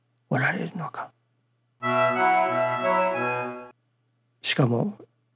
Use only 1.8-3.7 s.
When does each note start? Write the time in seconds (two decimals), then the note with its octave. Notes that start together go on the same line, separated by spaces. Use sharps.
1.82 B2 E5
2.15 F#3 E4 F#5
2.48 B2 E5
2.70 E5
2.81 F#3 E4 C#5
2.92 E5
3.14 B2 G#5